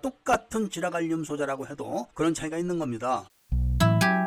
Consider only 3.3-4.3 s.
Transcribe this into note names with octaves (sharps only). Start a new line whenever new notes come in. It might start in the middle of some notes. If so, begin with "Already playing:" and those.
B1
A2 E3 F#3 E4
F#3 G4 G#5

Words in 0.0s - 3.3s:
똑같은 질화갈륨 소자라고 해도 그런 차이가 있는 겁니다.